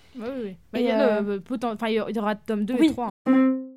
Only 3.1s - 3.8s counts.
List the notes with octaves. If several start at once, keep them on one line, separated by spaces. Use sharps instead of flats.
C4